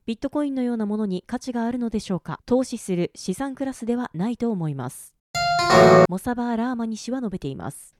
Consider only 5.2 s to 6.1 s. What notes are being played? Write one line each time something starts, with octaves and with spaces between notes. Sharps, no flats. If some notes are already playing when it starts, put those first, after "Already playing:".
F5
F4
A1 A2 F#3 A#3 F#4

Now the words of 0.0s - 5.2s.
ビットコインのようなものに価値があるのでしょうか投資する資産クラスではないと思います。